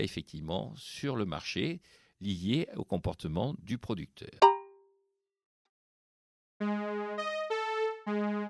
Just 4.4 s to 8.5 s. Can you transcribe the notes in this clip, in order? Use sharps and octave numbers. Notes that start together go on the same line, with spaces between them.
G4 A#5 B5
G#3
D#5
A4
G#3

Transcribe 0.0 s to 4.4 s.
a effectivement sur le marché, lié au comportement du producteur.